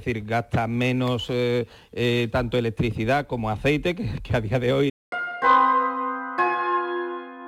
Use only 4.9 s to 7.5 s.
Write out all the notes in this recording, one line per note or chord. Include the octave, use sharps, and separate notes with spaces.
F5
C4 B4 C6 D#6
F4 G#5